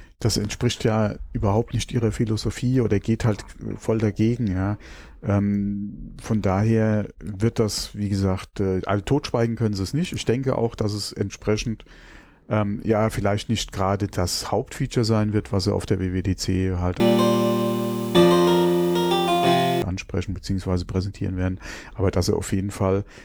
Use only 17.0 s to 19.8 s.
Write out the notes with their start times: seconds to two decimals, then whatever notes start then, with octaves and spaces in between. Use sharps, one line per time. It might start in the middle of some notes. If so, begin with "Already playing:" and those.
Already playing: A#2 G3 D4
17.19 C5
18.15 F2 F3 D4 D5
18.31 C5
18.47 A#4
18.96 A#4
19.11 G4
19.28 F4
19.43 C3 F3 C4